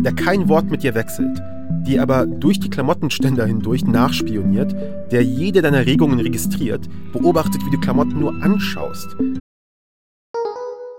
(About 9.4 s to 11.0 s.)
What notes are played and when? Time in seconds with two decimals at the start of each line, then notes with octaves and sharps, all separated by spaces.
10.34 A#4
10.45 G#4
10.56 B4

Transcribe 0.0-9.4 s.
der kein Wort mit dir wechselt, die aber durch die Klamottenständer hindurch nachspioniert, der jede deiner Regungen registriert, beobachtet, wie du Klamotten nur anschaust